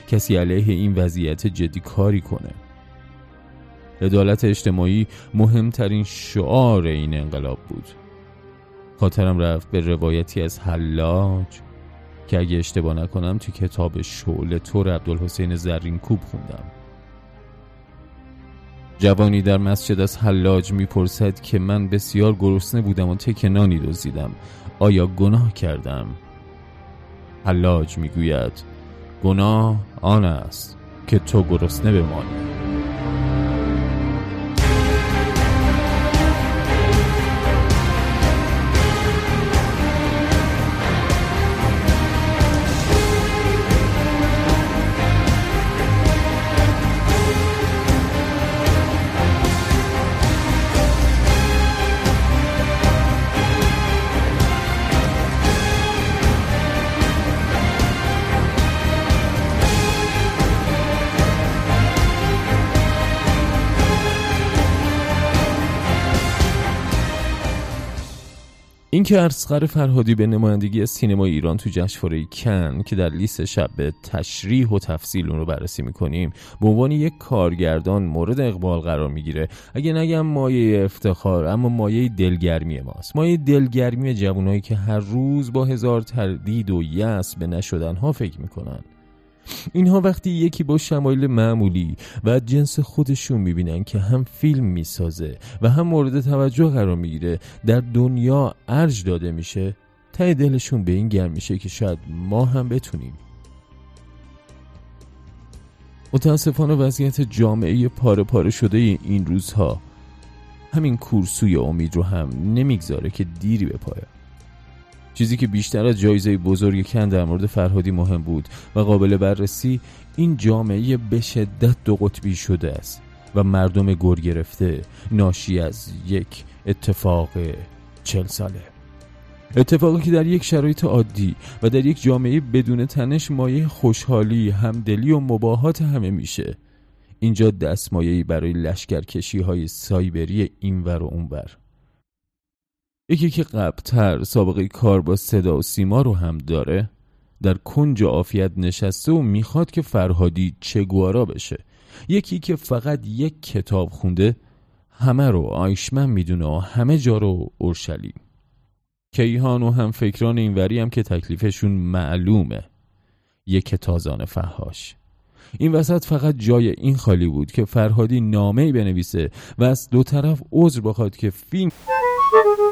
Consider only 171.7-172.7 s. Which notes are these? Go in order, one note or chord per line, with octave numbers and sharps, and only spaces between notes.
C5 A5
B4
C#6
A4 D#5 C#6 D6
G#4
G#4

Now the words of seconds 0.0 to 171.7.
کسی علیه این وضعیت جدی کاری کنه. عدالت اجتماعی مهمترین شعار این انقلاب بود. خاطرم رفت به روایتی از حلاج که اگه اشتباه نکنم تو کتاب شعله تور عبدالحسین زرین کوب خوندم. جوانی در مسجد از حلاج می‌پرسد که من بسیار گرسنه بودم و تکنانی دزدیدم. آیا گناه کردم؟ حلاج می‌گوید گناه آن است که تو گرسنه بمانی. اینکه ارسقر فرهادی به نمایندگی سینما ایران تو جشنواره کن که در لیست شب به تشریح و تفصیل اون رو بررسی می‌کنیم به عنوان یک کارگردان مورد اقبال قرار می‌گیره. اگه نگم مایه افتخار اما مایه دلگرمی ماست. مایه دلگرمی جوانایی که هر روز با هزار تردید و یأس به نشدنها فکر می‌کنن. اینها وقتی یکی با شمایل معمولی و جنس خودشون می‌بینن که هم فیلم می‌سازه و هم مورد توجه قرار می‌گیره در دنیا ارج داده میشه ته دلشون به این گرم میشه که شاید ما هم بتونیم. متاسفانه وضعیت جامعه پاره پاره شده این روزها همین کورسوی امید رو هم نمی‌گذاره که دیری به پایه چیزی که بیشتر از جایزه بزرگ کن در مورد فرهادی مهم بود و قابل بررسی این جامعه به شدت دو قطبی شده است و مردم گر گرفته ناشی از یک اتفاق چل ساله. اتفاقی که در یک شرایط عادی و در یک جامعه بدون تنش مایه خوشحالی، همدلی و مباهات همه میشه. اینجا دستمایهی برای لشکرکشی های سایبری اینور و اونور. یکی که قبلتر سابقه کار با صدا و سیما رو هم داره در کنج عافیت نشسته و می‌خواد که فرهادی چگوارا بشه. یکی که فقط یک کتاب خونده همه رو آیشمن می‌دونه و همه جا رو اورشلیم. کیهان و هم فکران اینوری هم که تکلیفشون معلومه. یک تازان فهاش این وسط فقط جای این خالی بود که فرهادی نامه بنویسه و از دو طرف عذر بخواد که فیلم